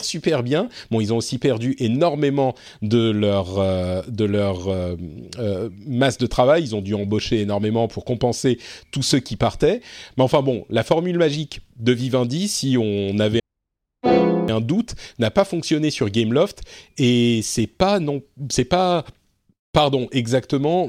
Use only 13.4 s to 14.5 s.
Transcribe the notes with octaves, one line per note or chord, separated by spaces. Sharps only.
F3 G#3 B3 C#4 E4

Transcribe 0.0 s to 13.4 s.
super bien. Bon, ils ont aussi perdu énormément de leur euh, de leur euh, masse de travail. Ils ont dû embaucher énormément pour compenser tous ceux qui partaient. Mais enfin bon, la formule magique de Vivendi, si on avait